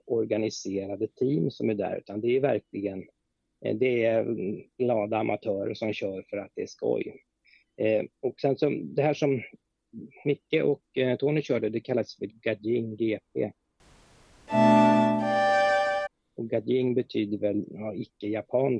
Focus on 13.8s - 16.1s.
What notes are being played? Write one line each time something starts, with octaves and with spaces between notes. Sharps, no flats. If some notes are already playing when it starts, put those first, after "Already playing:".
B2 A3 D4 E5 A5
D5 G5